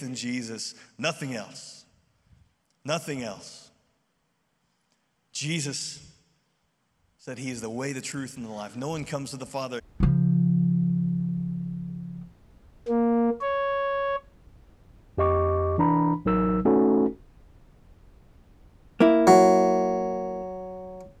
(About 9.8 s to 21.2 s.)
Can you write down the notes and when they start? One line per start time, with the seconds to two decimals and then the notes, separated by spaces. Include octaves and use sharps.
10.00 C#3 F3
12.88 A#3
13.41 C#5
15.18 F2 G4 D#5 C#6 D6
15.78 E3 D4 A#5 B5
16.25 A1 F#3 D#4 A#4 E6
16.65 A3 C#4 D#4 F#4 A4
19.00 A#3 E4
19.27 F#3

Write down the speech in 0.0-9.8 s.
in Jesus, nothing else. Nothing else. Jesus said He is the way, the truth, and the life. No one comes to the Father